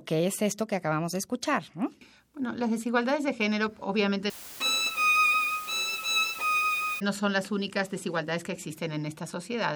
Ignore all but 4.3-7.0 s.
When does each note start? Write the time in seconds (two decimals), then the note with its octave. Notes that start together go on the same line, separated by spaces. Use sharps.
4.62 E6
4.97 D#6
5.69 E6
6.05 E6
6.40 D#6